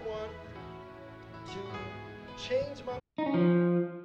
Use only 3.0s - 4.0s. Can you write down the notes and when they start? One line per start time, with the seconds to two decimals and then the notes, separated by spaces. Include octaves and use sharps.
3.18 D#4
3.26 C#4
3.34 F3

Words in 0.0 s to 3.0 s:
want to change my